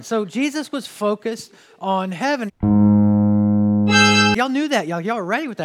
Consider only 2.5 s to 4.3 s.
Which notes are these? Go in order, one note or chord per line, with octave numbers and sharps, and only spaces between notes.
G#2
G#4 E6 G6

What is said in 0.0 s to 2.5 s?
So Jesus was focused on heaven.